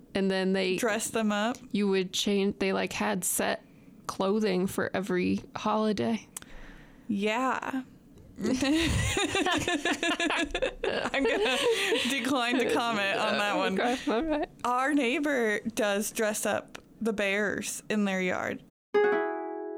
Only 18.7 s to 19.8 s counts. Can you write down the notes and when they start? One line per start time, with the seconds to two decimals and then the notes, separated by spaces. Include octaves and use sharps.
18.94 G#4
19.04 F#4
19.12 E4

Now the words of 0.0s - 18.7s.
and then they dress them up. you would change. They like had set clothing for every holiday. Yeah. I'm gonna decline to comment on that one. Okay, all right. Our neighbor does dress up the bears in their yard.